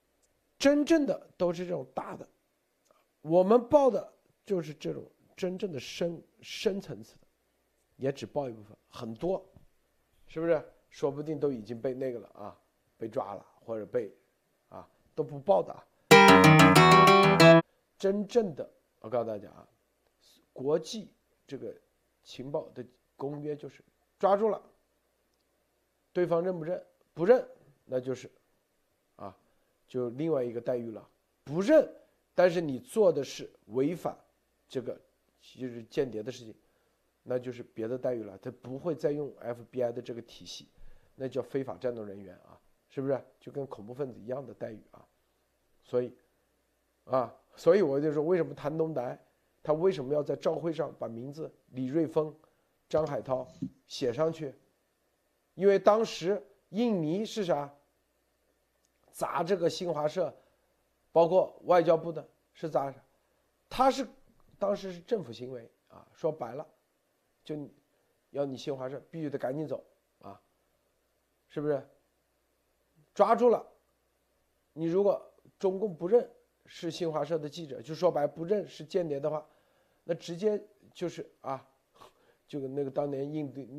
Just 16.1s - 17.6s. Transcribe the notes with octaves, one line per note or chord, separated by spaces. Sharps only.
G3 A#4
F#2
D#3
F#2
E2 F#4
G3
G3
E2
E3 E4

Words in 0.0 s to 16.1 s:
真正的都是这种大的，我们报的就是这种真正的深深层次的，也只报一部分，很多，是不是？说不定都已经被那个了啊，被抓了或者被，都不报的，